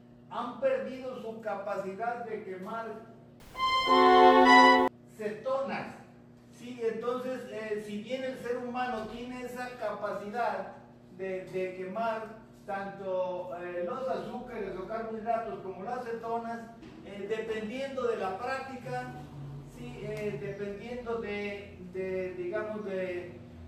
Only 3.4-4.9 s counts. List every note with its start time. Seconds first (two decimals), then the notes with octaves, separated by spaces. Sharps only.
3.58 C6
3.87 C4 F#4 A4
4.46 B5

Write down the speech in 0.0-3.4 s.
han perdido su capacidad de quemar